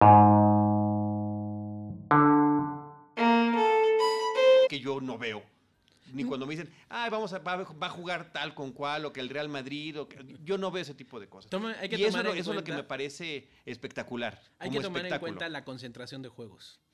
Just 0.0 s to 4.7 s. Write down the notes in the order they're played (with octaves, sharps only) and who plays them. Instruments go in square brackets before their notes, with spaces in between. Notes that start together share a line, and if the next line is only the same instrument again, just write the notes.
[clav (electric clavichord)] G#2
D3
[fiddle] A#3
A4
B5
C5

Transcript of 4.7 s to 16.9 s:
que yo no veo. Ni mm. cuando me dicen, ah, vamos a, va, a jugar tal con cual, o que el Real Madrid, o que, yo no veo ese tipo de cosas. y eso, es lo que me parece espectacular. Hay que tomar en cuenta la concentración de juegos.